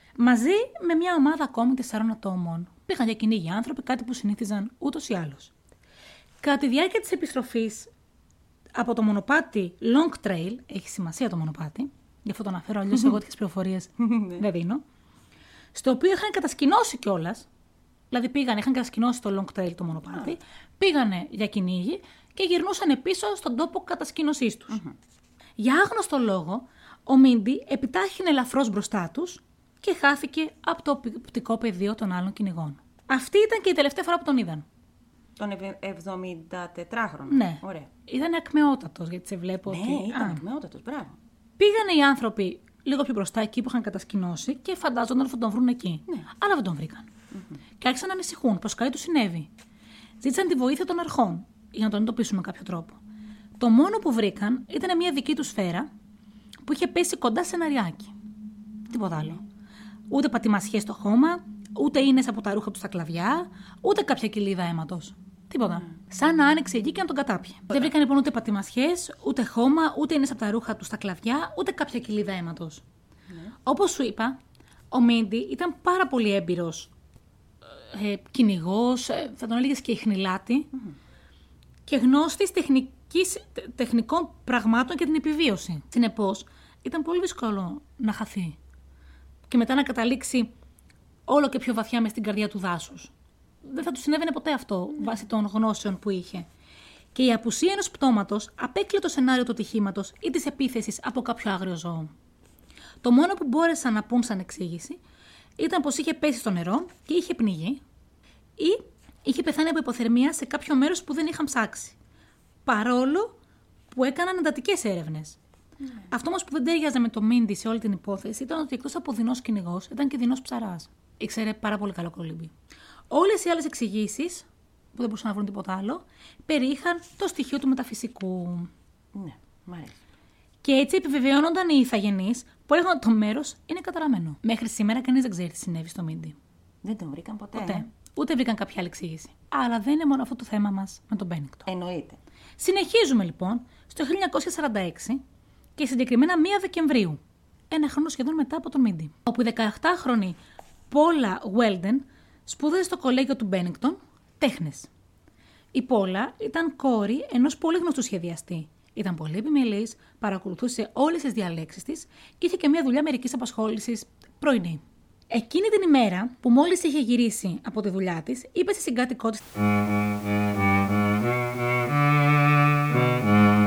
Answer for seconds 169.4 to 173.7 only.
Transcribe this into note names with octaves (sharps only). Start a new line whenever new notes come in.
G#2
G#2
G#2
G2
G#2
B2
B2
D3
B2
G#2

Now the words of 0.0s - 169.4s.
Μαζί με μια ομάδα ακόμη τεσσάρων ατόμων. Πήγαν για κυνήγι άνθρωποι, κάτι που συνήθιζαν ούτως ή άλλως. Κατά τη διάρκεια της επιστροφής από το μονοπάτι Long Trail, έχει σημασία το μονοπάτι, γι' αυτό το αναφέρω, αλλιώς εγώ τέτοιες πληροφορίες δεν δίνω. Στο οποίο είχαν κατασκηνώσει κιόλας, δηλαδή πήγαν, είχαν κατασκηνώσει το Long Trail το μονοπάτι, πήγανε για κυνήγι και γυρνούσαν πίσω στον τόπο κατασκήνωσή τους. Για άγνωστο λόγο, ο Μίντι επιτάχυνε ελαφρώς μπροστά τους και χάθηκε από το οπτικό πεδίο των άλλων κυνηγών. Αυτή ήταν και η τελευταία φορά που τον είδαν. Τον ευ- 74χρονο. Ναι. Ωραία. Ήταν ακμεότατος, γιατί σε βλέπω Ναι, ότι. ήταν Α. ακμεότατος, μπράβο. Πήγανε οι άνθρωποι λίγο πιο μπροστά εκεί που είχαν κατασκηνώσει και φαντάζονταν ότι θα τον βρουν εκεί. Ναι. Αλλά δεν τον βρηκαν. Και άρχισαν να ανησυχούν πω κάτι του συνέβη. Ζήτησαν τη βοήθεια των αρχών για να τον εντοπίσουν με κάποιο τρόπο. Το μόνο που βρήκαν ήταν μια δική τους σφαίρα που είχε πέσει κοντά σε ένα ριάκι. Τίποτα άλλο. Ούτε πατημασιές στο χώμα, ούτε είναι από τα ρούχα τους στα κλαβιά, ούτε κάποια κοιλίδα αίματος. Τίποτα. Σαν να άνοιξε εκεί και να τον κατάπιε. Δεν βρήκαν λοιπόν ούτε πατημασιές, ούτε χώμα, ούτε είναι από τα ρούχα τους στα κλαβιά, ούτε κάποια κοιλίδα αίματος. Όπως σου είπα, ο Μίντι ήταν πάρα πολύ έμπειρος ε, κυνηγός, θα τον έλεγες και ιχνηλάτη, και γνώστης τεχνικής, τε- τεχνικών πραγμάτων και την επιβίωση. Συνεπώς, ήταν πολύ δύσκολο να χαθεί και μετά να καταλήξει όλο και πιο βαθιά μες στην καρδιά του δάσους. Δεν θα του συνέβαινε ποτέ αυτό βάσει των γνώσεων που είχε. Και η απουσία ενός πτώματος απέκλειε το σενάριο του ατυχήματος ή της επίθεσης από κάποιο άγριο ζώο. Το μόνο που μπόρεσαν να πούν σαν εξήγηση ήταν πως είχε πέσει στο νερό και είχε πνιγεί ή είχε πεθάνει από υποθερμία σε κάποιο μέρος που δεν είχαν ψάξει. Παρόλο που έκαναν εντατικές έρευνες. Αυτό όμως που δεν τέριαζε με το Μίντι σε όλη την υπόθεση ήταν ότι εκτός από δεινός κυνηγός ήταν και δεινός ψαράς. Ήξερε πάρα πολύ καλό κολύμπι. Όλες οι άλλες εξηγήσεις, που δεν μπορούσαν να βρουν τίποτα άλλο, περιείχαν το στοιχείο του μεταφυσικού. Ναι, μ' αρέσει. Και έτσι επιβεβαιώνονταν οι ηθαγενείς που έλεγαν ότι το μέρος είναι καταραμένο. Μέχρι σήμερα κανείς δεν ξέρει τι συνέβη στο Μίντι. Δεν τον βρήκαν ποτέ. Ποτέ. Ούτε βρήκαν κάποια άλλη εξήγηση. Αλλά δεν είναι μόνο αυτό το θέμα μας με τον Μπένικτο. Εννοείται. Συνεχίζουμε λοιπόν στο 1946 και συγκεκριμένα 1 Δεκεμβρίου, ένα χρόνο σχεδόν μετά από τον Μίντι, όπου η 18χρονη Πόλα Βέλντεν σπούδασε στο κολέγιο του Μπένικτον τέχνες. Η Πόλα ήταν κόρη ενός πολύ γνωστού σχεδιαστή. Ήταν πολύ επιμελής, παρακολουθούσε όλες τις διαλέξεις της και είχε και μια δουλειά μερικής απασχόλησης πρωινή. Εκείνη την ημέρα που μόλις είχε γυρίσει από τη δουλειά της, είπε στη συγκάτοικό της